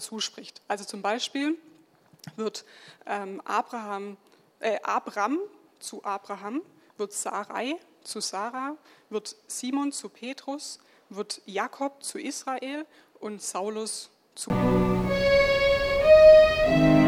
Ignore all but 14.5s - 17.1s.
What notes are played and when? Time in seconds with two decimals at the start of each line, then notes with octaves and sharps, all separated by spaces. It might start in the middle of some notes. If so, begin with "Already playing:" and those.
Already playing: B2 F#3 B3 D4
15.06 C#5
16.02 D#5
16.67 D#3 G#3 C4 E5